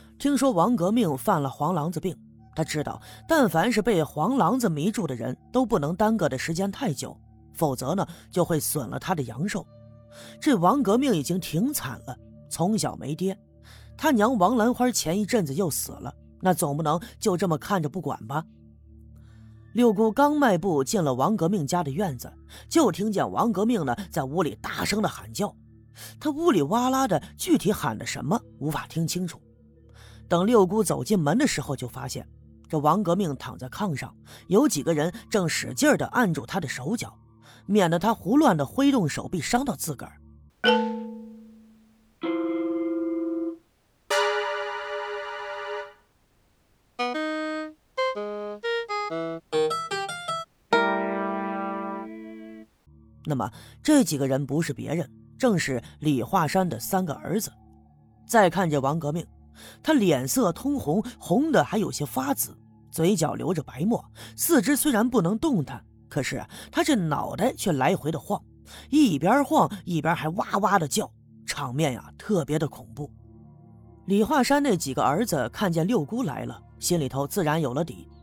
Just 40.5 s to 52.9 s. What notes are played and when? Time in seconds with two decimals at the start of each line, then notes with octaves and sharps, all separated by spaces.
40.64 A3 A#4 B4 A5
42.23 E4 F4 C5
44.10 G#4 D5 A#5 B5 F6 F#6
46.99 B3
47.14 D#4
47.98 C5
48.16 G#3
48.64 A#4
48.89 G#4
49.10 E3
49.53 D#3
49.71 E5
49.91 G4
50.09 F5
50.28 E5
50.73 G3 A3 E4 A#4